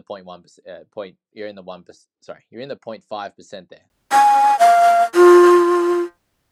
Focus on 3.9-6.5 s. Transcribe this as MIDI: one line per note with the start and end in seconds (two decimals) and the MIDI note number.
4.12 4.58 80
4.59 5.03 77
5.15 6.02 65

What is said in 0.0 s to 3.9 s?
point one uh, point. You're in the one percent. Sorry, you're in the 0.5 percent there.